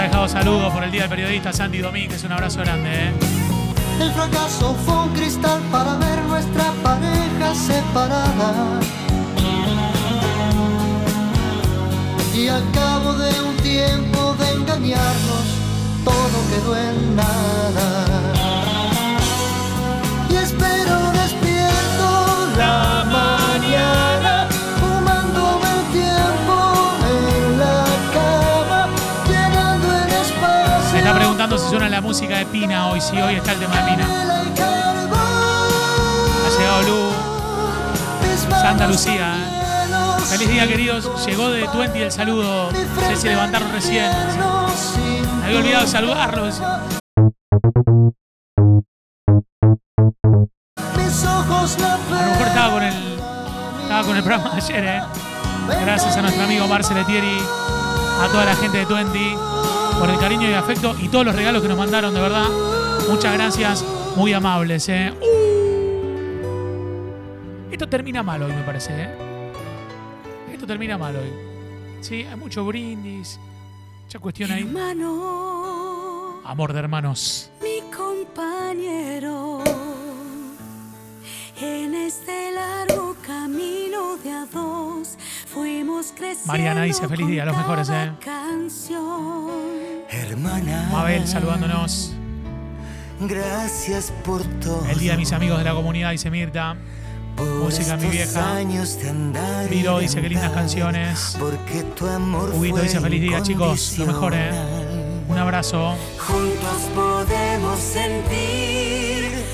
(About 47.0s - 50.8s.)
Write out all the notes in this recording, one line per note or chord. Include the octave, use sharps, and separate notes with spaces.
A2
G#2
A#2
B2
A#2
G#2
G#2
A2
A2
A2
G#2